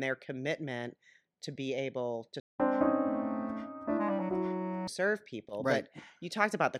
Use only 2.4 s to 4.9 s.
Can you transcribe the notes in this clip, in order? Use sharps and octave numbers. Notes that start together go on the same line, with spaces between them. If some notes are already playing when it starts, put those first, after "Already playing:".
G#3 C4 D4
C#4 D#4
A3
A3 D4 E4
G#3
G3
F#3
F#3 E4 F#4